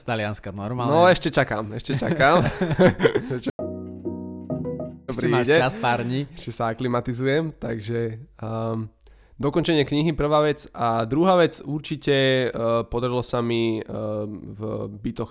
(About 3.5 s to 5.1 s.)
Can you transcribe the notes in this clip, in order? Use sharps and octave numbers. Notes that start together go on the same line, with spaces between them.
F#2 F#3 B3 D#4 D#5
F#2 F#3 B3 D#4
E2 C3 D#3 F#3 B3 D#5
B4
D#5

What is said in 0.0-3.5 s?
z Talianska? Normálne? No ešte čakám, ešte čakám, čo